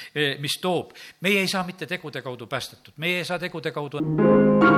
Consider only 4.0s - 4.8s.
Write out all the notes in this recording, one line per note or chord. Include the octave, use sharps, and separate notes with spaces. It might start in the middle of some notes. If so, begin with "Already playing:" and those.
Already playing: D#3
G#3 C4
D#3 C#6 F6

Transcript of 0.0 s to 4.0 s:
eh, mis toob, meie ei saa mitte tegude kaudu päästetud, meie ei saa tegude kaudu